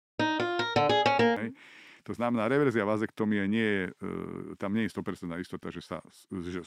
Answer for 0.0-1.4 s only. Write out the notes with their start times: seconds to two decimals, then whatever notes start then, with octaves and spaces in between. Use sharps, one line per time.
0.19 D#4
0.40 F4
0.59 A#4
0.76 D3
0.89 G#4
1.06 C#4
1.19 A#3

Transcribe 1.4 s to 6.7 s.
Hej. To znamená, reverzia vazektomie nie je, e, tam nie je 100% istota, že sa že